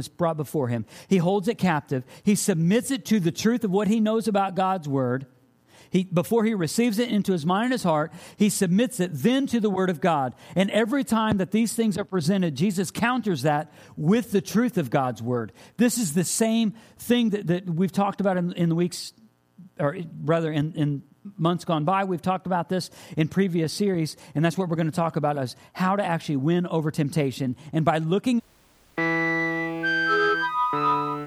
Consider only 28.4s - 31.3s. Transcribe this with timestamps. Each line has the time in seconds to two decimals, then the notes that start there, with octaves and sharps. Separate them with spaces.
28.98 E3 B6
29.83 G6
30.08 G#4 E6
30.41 B5 D#6
30.73 D3 E6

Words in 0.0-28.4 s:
that's brought before him. He holds it captive. He submits it to the truth of what he knows about God's word. He, before he receives it into his mind and his heart, he submits it then to the word of God. And every time that these things are presented, Jesus counters that with the truth of God's word. This is the same thing that, that we've talked about in, in the weeks, or rather in, in months gone by. We've talked about this in previous series, and that's what we're going to talk about is how to actually win over temptation. And by looking